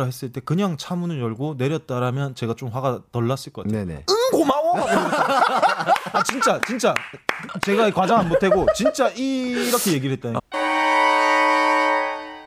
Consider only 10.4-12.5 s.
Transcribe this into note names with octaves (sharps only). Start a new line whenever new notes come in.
D#4 A4 C#5 F#5 G5 B5